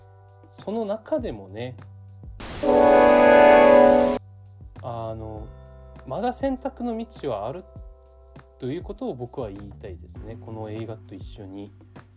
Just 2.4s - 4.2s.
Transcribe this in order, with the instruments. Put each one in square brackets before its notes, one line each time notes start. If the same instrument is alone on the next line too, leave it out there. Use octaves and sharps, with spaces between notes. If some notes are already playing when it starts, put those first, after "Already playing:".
[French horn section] A2 B3 D4 G#4 B4 C#5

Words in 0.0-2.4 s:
その中でもね